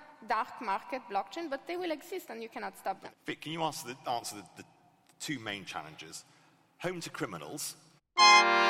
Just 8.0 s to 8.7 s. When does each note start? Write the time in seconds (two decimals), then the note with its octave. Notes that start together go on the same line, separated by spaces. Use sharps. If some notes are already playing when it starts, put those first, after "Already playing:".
8.18 G3 A#3 F4 G#5 C6